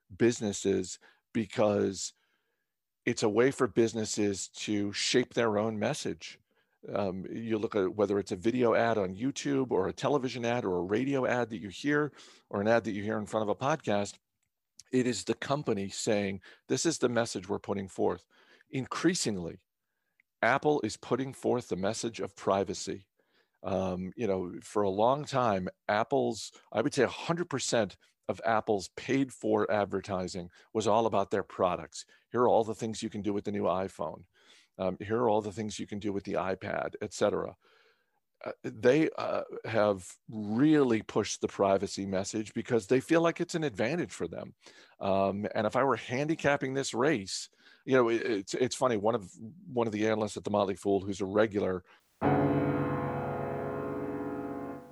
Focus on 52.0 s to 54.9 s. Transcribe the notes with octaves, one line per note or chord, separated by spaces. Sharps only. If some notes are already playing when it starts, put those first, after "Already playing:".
G1 D2 C#3 F#5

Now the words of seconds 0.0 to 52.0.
businesses because it's a way for businesses to shape their own message. Um, you look at whether it's a video ad on YouTube or a television ad or a radio ad that you hear or an ad that you hear in front of a podcast, it is the company saying, This is the message we're putting forth increasingly, Apple is putting forth the message of privacy. Um, you know, for a long time, Apple's, I would say 100% of Apple's paid for advertising was all about their products. Here are all the things you can do with the new iPhone. Um, here are all the things you can do with the iPad, etc. Uh, they uh, have really pushed the privacy message because they feel like it's an advantage for them. Um, and if I were handicapping this race, you know, it, it's it's funny. One of one of the analysts at the Motley Fool, who's a regular